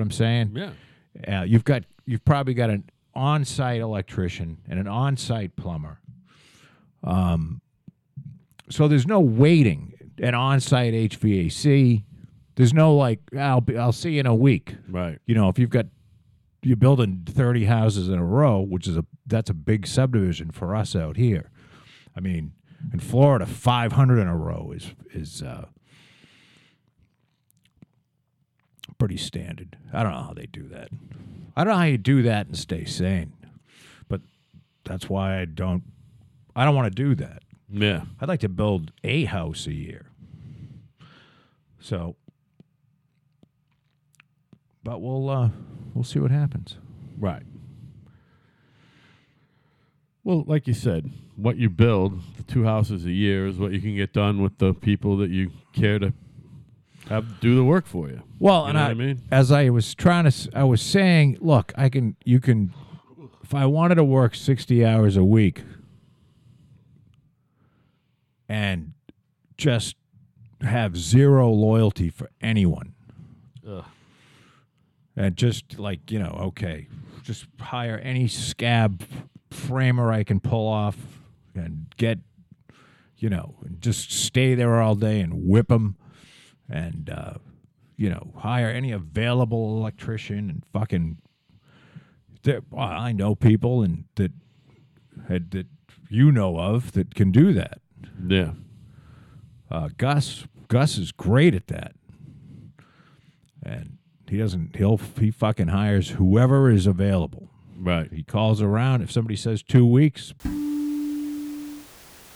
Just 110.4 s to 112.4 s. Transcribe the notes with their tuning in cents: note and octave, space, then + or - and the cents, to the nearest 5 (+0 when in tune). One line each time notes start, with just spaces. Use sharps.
D4 +0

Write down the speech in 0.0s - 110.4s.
I'm saying? Yeah. Uh, you've got you've probably got an on-site electrician and an on-site plumber. Um, so there's no waiting. An on-site HVAC. There's no like I'll be, I'll see you in a week. Right. You know, if you've got you're building 30 houses in a row, which is a that's a big subdivision for us out here. I mean, in Florida, 500 in a row is is uh, pretty standard. I don't know how they do that. I don't know how you do that and stay sane. But that's why I don't I don't want to do that. Yeah. I'd like to build a house a year. So but we'll uh, we'll see what happens. Right. Well, like you said, what you build, the two houses a year, is what you can get done with the people that you care to have do the work for you. Well, You and I, I mean? as I was trying to, I was saying, look, I can, you can, if I wanted to work sixty hours a week and just have zero loyalty for anyone, Ugh. And just like you know, okay, just hire any scab framer I can pull off and get, you know, just stay there all day and whip them, and uh, you know, hire any available electrician and fucking. well, I know people and that had that you know of that can do that. Yeah. Uh, Gus Gus is great at that, and he doesn't. He'll he fucking hires whoever is available. Right. He calls around. If somebody says two weeks,